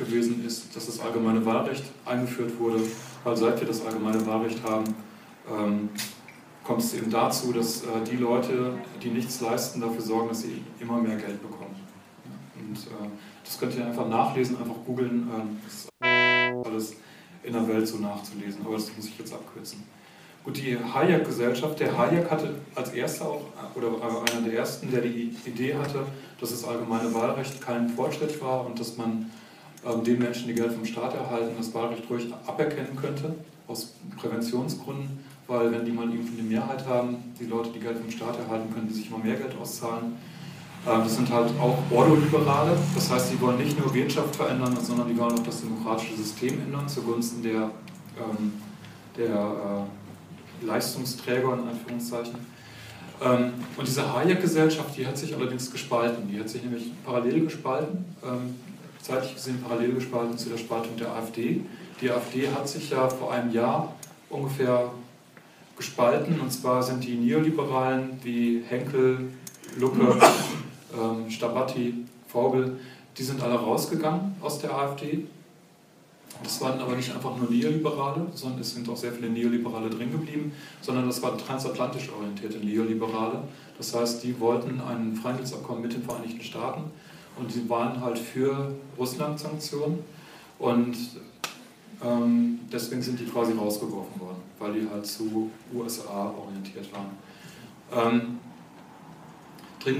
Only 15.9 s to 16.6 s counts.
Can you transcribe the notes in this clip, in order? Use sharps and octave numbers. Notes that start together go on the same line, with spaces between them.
B2 E4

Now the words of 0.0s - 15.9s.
gewesen ist, dass das allgemeine Wahlrecht eingeführt wurde, weil seit wir das allgemeine Wahlrecht haben, ähm, kommt es eben dazu, dass äh, die Leute, die nichts leisten, dafür sorgen, dass sie immer mehr Geld bekommen. Und äh, das könnt ihr einfach nachlesen, einfach googeln, äh, das ist